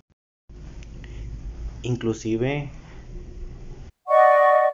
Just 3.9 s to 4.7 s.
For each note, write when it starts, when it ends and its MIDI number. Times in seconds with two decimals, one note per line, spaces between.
4.08 4.66 74
4.08 4.66 75
4.08 4.66 78
4.08 4.66 85